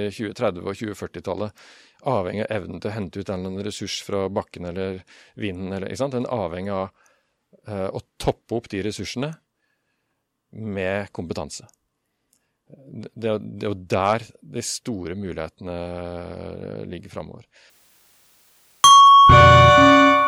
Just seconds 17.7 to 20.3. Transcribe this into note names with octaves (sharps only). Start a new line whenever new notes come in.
C#6
F2 B2 D3 D5 F#5
C#4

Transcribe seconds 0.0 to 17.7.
2030- og 2040-tallet avhenger av evnen til å hente ut en eller annen ressurs fra bakken eller vinden. Eller, Den avhenger av å toppe opp de ressursene med kompetanse det, er jo der de store mulighetene ligger framover.